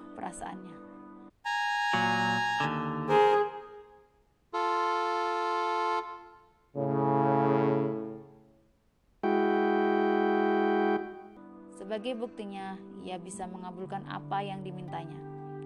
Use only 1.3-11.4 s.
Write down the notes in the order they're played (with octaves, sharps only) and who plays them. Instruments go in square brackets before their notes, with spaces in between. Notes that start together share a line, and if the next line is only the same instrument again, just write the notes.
[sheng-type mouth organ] G#5 A#5
[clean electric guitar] A#2 F#3
D#2 D3
[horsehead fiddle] G#4 [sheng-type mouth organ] A#4 C5
[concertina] F4 A4
[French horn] A2 [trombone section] C#3
[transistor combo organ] G#3 E4 F#4 G5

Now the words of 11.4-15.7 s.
Sebagai buktinya, ia bisa mengabulkan apa yang dimintanya.